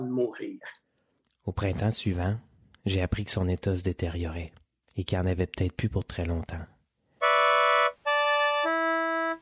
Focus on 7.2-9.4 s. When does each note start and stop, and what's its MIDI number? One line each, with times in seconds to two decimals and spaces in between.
7.22 7.86 71
7.22 7.86 74
7.22 7.86 76
7.22 7.86 85
8.06 8.64 74
8.06 8.64 81
8.65 9.32 64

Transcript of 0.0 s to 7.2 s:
de mourir. Au printemps suivant, j'ai appris que son état se détériorait et qu'il en avait peut-être plus pour très longtemps.